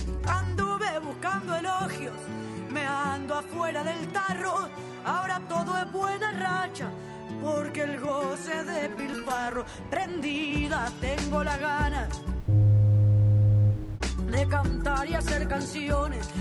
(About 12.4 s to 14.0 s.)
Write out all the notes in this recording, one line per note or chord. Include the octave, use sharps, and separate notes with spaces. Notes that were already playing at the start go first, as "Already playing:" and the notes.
G#2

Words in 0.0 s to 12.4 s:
Anduve buscando elogios, me ando afuera del tarro. Ahora todo es buena racha, porque el goce de pilfarro. Prendida tengo la gana